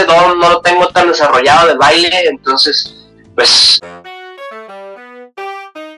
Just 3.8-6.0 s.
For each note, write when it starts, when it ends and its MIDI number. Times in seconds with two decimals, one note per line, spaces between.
3.82 3.98 41
4.05 4.33 66
4.38 4.50 73
4.52 4.65 57
4.68 4.94 55
4.96 5.23 59
5.38 5.66 67
5.76 5.93 63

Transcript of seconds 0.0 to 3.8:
don no lo tengo tan desarrollado del baile, entonces pues